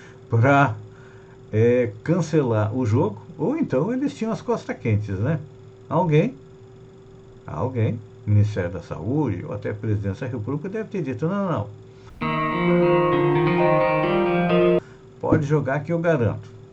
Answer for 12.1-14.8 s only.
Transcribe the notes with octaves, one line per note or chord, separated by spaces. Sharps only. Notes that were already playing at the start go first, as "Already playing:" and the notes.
D#3 A#3
F3
F4 C5
D#3
D3 F4
D#3
F3
D#3 C5 D#5 G5
D#3
G3 F4
F3
F3 A#4 D#5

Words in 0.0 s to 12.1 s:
para é, cancelar o jogo. Ou então eles tinham as costas quentes, né? Alguém, alguém, Ministério da Saúde ou até a Presidência da República deve ter dito: não, não,